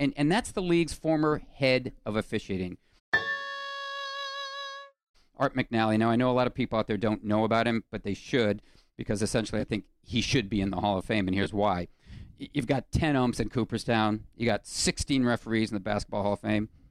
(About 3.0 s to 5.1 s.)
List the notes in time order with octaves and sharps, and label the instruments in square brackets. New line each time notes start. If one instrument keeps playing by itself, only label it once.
[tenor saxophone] C#5 [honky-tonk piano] A6